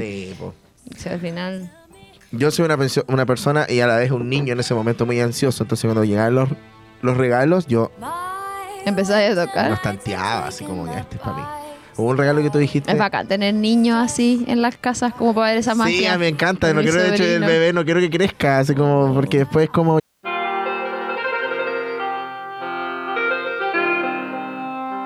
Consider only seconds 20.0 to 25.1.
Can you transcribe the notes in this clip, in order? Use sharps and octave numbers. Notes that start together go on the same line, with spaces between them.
A#2 G3 F4
G4
C5
A#4
C5
A#4
C5
A#4
C5
A#4
C3 F3 A#4 C5
C5
A#4
G4
C3 F3
G4
A#4
C5
A#4
G4
C3 D#3 G3 F4
C4
C4
G3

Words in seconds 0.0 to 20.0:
Sí, po. O sea, al final. Yo soy una, una persona y a la vez un niño en ese momento muy ansioso. Entonces, cuando llegaban los, los regalos, yo Empezaste a tocar. los tanteaba, así como ya, este es para mí. Un regalo que tú dijiste. Es bacán tener niños así en las casas, como para ver esa magia. Sí, a mí me encanta. No quiero, de hecho, el bebé no quiero que crezca, así como, porque después, como